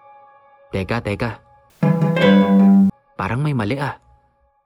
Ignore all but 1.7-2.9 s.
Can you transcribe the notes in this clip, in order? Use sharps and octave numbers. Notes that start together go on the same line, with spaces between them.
E3
E3
C5
G2 B4 C#5
G2
G2